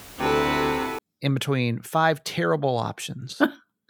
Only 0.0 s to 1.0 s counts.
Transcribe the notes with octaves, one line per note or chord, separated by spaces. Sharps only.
D2 C3 E4 F#4 G4 A4 B4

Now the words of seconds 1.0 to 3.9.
in between five terrible options.